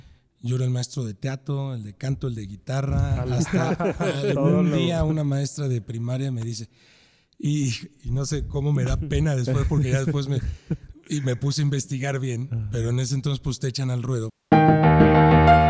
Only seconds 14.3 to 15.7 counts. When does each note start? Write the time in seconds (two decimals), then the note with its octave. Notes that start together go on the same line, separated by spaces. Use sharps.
14.52 D#3 G5
14.68 D#3
14.83 D#2
15.00 D#3
15.15 D#2
15.31 D#2
15.47 F5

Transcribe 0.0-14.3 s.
yo era el maestro de teatro el de canto el de guitarra hasta lo- día una maestra de primaria me dice y, y no sé cómo me da pena después porque ya después me y me puse a investigar bien pero en ese entonces pues te echan al ruedo